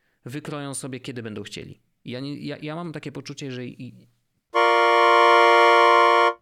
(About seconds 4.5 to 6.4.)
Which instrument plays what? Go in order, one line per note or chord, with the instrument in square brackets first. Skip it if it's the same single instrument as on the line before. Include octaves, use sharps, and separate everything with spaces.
[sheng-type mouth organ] F4 A#4 D5 C6 C#6